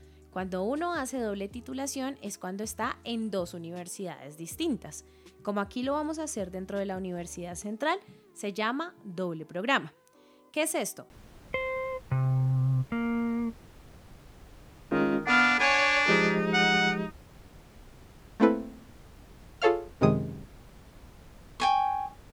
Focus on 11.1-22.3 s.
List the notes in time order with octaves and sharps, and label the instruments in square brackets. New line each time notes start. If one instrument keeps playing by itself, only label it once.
[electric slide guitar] C5
C3
A#3
[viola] D#3 [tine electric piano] G#3 C#4 F4
[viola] B3 F5 [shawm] D4 [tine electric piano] F#5
[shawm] D4 [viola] C#5 G#5
[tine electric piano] F3 G#3 G4 [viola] D#4
[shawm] F#5
[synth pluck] A3 A#3 C4 E4 A4 B4
F4 G#4 A4 C#5 F5 F6
F#2 C3 D#3 G#3 D#6
[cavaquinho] G5 G#5 C#6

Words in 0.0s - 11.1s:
Cuando uno hace doble titulación es cuando está en dos universidades distintas. Como aquí lo vamos a hacer dentro de la Universidad Central, se llama doble programa. ¿Qué es esto?